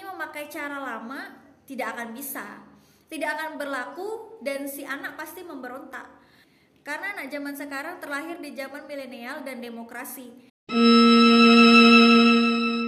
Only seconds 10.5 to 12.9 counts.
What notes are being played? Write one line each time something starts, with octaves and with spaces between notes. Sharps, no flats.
A#3 E6